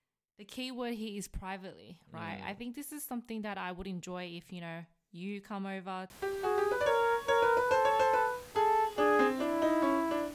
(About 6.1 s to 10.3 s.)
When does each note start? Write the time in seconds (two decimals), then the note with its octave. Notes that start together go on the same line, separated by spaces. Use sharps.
6.22 G4
6.43 F#4 G#4
6.58 G4
6.71 B4
6.81 D5
6.86 A#4 C#5
7.28 A#4 C#5
7.42 B4
7.57 B4
7.70 A4 C5
7.85 C#5
7.99 C5
8.13 B4
8.56 G#4 A4
8.98 D4 G#4
9.19 C4
9.40 D4 E4
9.62 D#4
9.82 C#4
10.11 D4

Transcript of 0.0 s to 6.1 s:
the key word here is privately, right? I think this is something that I would enjoy if, you know, you come over